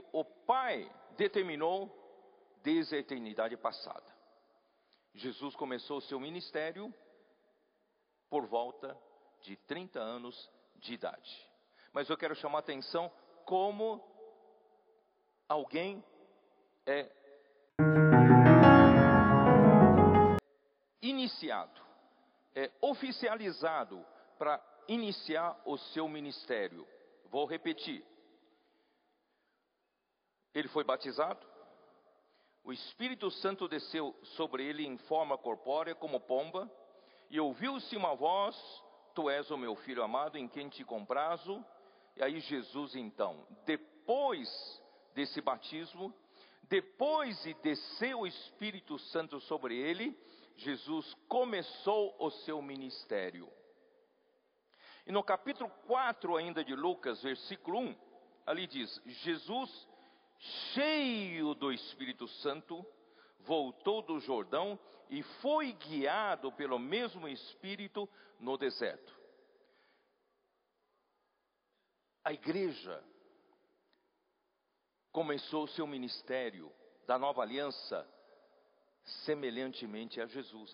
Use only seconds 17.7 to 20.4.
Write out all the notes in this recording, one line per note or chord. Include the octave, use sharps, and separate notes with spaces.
D#3
D#3
B2
B2
E3 D#4
F#2 C#4
D#2
C#3
C#2
C#3
D#3 B3
G#3
D#3 A3
G#4
F#1 F#4
F#2 G#4
G#4